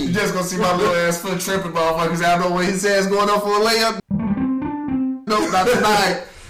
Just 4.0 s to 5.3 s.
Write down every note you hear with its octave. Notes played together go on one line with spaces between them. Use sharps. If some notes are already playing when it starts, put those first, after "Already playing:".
G3
A3
G3
C4
D4
C4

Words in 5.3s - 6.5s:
Nope, not tonight.